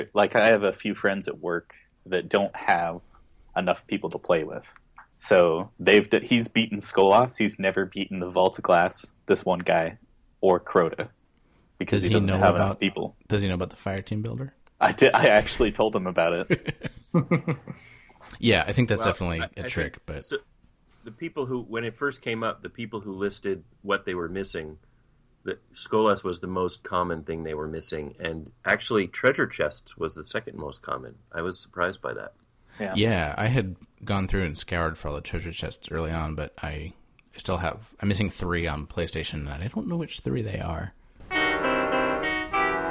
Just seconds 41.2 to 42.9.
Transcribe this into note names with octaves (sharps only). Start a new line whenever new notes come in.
G2 D#3 F#3 D#4 F#4
C4 E4
C4 E4
D#4 F#4
F#2 E3 E4 G4